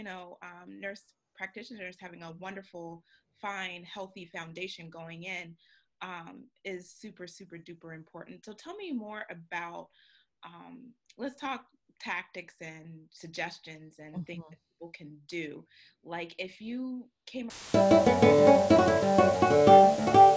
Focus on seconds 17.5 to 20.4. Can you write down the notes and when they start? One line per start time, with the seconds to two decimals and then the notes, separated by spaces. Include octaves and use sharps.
17.74 G3 E4
17.91 F#2 E4
18.06 F#2 B3
18.22 D3 B3
18.38 G3
18.47 C#4
18.54 F#2
18.70 F#2 E4
18.78 F#4
18.86 D3 E4
19.02 G3
19.18 F#2 F#4
19.34 F#2
19.42 F#4
19.50 D3
19.67 G3 G4
19.82 D2
19.98 D2
20.07 F#4
20.14 D3 G4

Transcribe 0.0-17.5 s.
know, um, nurse practitioners having a wonderful, fine, healthy foundation going in um, is super, super duper important. So tell me more about, um, let's talk tactics and suggestions and mm-hmm. things that people can do. Like if you came